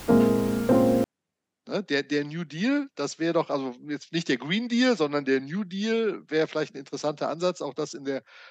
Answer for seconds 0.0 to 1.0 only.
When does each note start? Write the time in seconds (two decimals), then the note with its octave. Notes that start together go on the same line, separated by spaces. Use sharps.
0.08 A#2 G#3 A#3 C4 E4
0.69 A#2 G#3 C4 C#4 F4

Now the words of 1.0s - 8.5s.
Ne, der, der New Deal, das wäre doch, also jetzt nicht der Green Deal, sondern der New Deal wäre vielleicht ein interessanter Ansatz, auch das in der